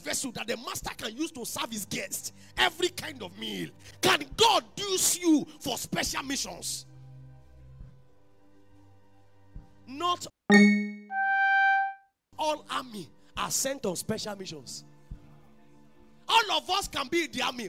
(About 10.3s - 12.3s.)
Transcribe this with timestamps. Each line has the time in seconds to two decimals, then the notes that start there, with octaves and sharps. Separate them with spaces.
10.50 G#3 A#6 C#7
11.13 G5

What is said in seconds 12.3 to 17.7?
all army are sent on special missions. All of us can be in the army,